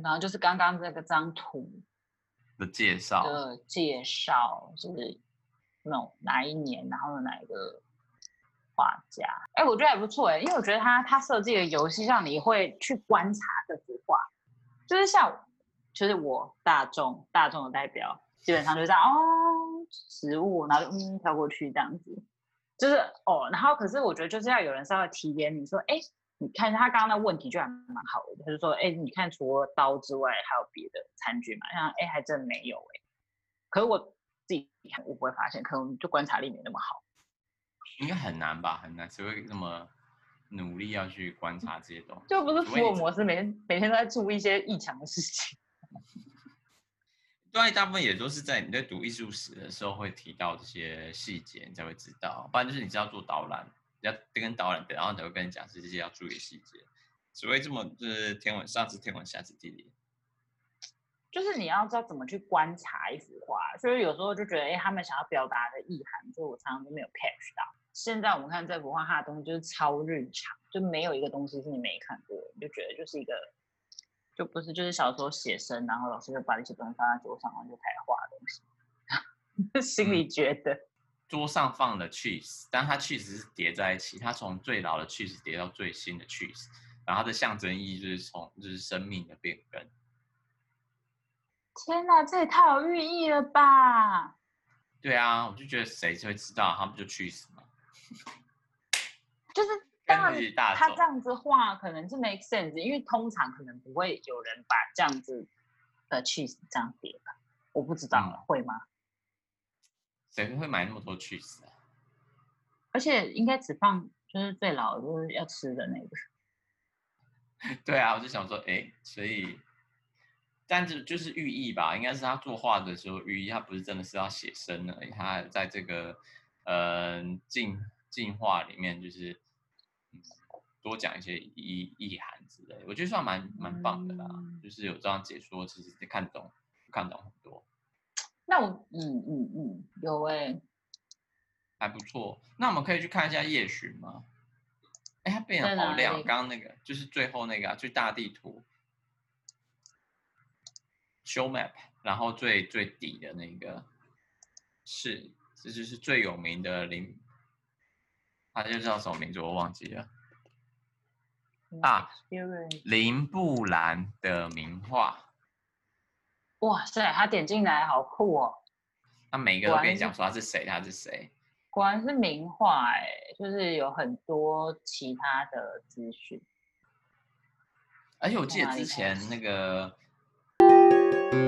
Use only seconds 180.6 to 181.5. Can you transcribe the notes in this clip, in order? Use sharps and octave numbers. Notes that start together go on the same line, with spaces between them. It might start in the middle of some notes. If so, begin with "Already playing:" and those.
Already playing: G3 F4 G4
D#5
C#5
C#5
C3